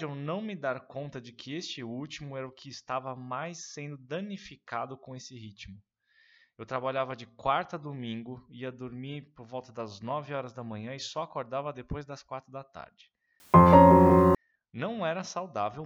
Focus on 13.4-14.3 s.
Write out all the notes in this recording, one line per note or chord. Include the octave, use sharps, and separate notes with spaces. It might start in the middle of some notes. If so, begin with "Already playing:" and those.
F2 C6
C#4 A#5
F#3
F#3